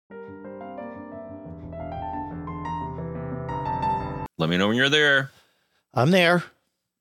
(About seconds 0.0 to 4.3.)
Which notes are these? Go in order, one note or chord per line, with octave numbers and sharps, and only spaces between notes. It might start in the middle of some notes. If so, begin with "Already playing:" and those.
G3 A#4
G2
G3 C5
C4 F5
A#3 D5
G2
G2 E5
G2
E2
E1
E5
E1 F5
E1 G5
A5
D3 A5
E2
E2 C6
E2 A#5
C3
E3
C3
C3
G1 A#5
F2 A5
G3 A5
G1